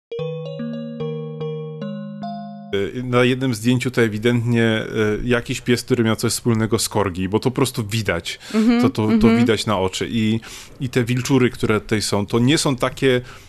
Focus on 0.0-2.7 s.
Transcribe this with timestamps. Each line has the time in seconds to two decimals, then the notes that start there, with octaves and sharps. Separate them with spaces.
0.12 A#4
0.19 D#3 B4
0.46 C#5
0.59 A#3
0.73 C#5
1.00 D#3 A#4
1.40 D#3 A#4
1.82 G#3 C#5
2.22 G#3 F5